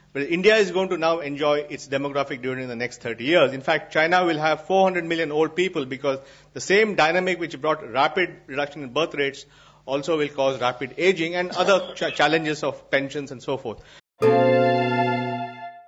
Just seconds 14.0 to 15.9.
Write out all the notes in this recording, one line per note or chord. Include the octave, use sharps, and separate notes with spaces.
B2 C4 C#4 A4 F5 A5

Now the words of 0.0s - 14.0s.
but India is going to now enjoy its demographic dividend in the next 30 years. In fact, China will have 400 million old people because the same dynamic which brought rapid reduction in birth rates also will cause rapid aging and other ch- challenges of pensions and so forth.